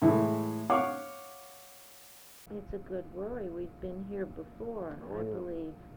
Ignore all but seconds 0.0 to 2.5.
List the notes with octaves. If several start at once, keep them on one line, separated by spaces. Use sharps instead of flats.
A2 E3 G#3 A3
C#5 F5 F#5 C#6 D6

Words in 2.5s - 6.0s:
It's a good worry. We've been here before, Oh, I yeah. believe,